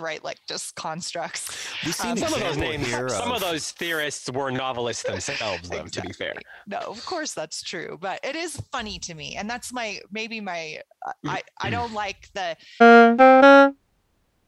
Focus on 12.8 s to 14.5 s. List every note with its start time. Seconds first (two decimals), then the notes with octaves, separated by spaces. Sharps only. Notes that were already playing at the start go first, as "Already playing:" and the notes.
Already playing: A#3
13.20 C4
13.42 C#4